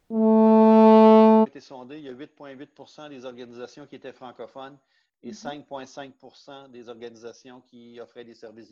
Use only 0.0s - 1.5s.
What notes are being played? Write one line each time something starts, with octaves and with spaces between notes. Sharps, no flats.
A3